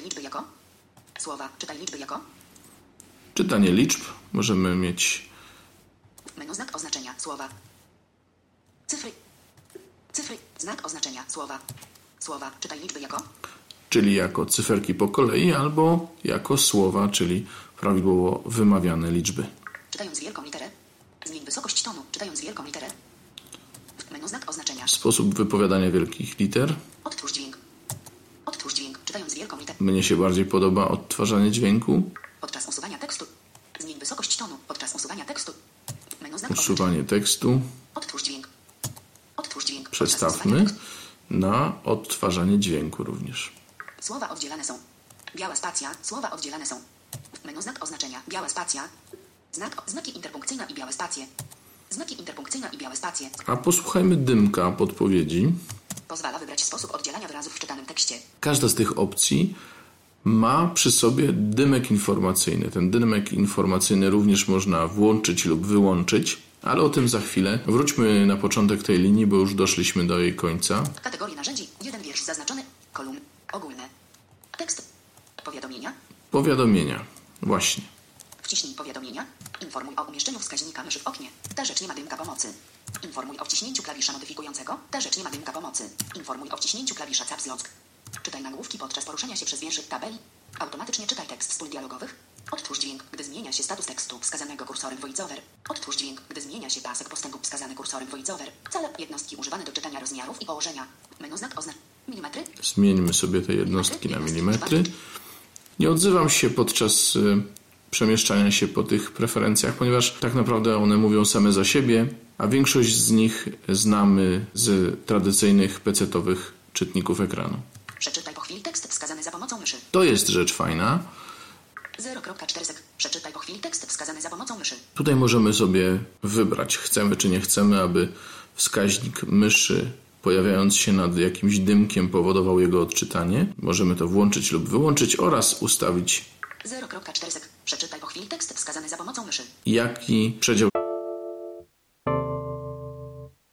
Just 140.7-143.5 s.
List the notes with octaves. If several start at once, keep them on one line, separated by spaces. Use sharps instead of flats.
F4 A4 D5 E5
D#2 C3 A4 D5 C6